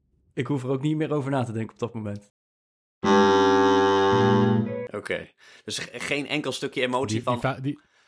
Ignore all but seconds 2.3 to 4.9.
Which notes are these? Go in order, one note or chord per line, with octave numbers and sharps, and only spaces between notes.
G2 G#3 E4 B4
C#4
A#2 G#3
B4 C#5